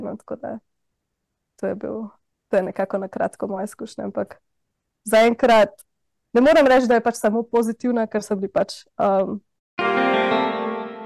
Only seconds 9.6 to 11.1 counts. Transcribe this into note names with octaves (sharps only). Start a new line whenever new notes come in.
G3 A#3 F4
C4
A3
A3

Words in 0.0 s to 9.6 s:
No, da to je, bil, to je nekako na kratko moja izkušnja. Ampak zaenkrat ne morem reči, da je pač samo pozitivna, ker so bili pač um,